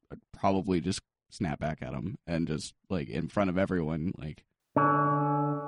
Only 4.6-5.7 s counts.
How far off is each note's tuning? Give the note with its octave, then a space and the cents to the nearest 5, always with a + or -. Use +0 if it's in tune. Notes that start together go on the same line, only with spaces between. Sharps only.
D3 +0 C#4 +35